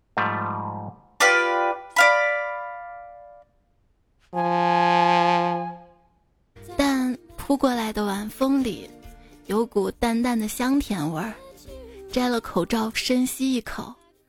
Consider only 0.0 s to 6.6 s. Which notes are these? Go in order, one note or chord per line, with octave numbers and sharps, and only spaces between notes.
G#2 F3 G3 A3
F4 G4 B4 D5
D5 F5 B5
F3 G#5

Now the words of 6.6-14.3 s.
但扑过来的晚风里，有股淡淡的香甜味儿。摘了口罩，深吸一口，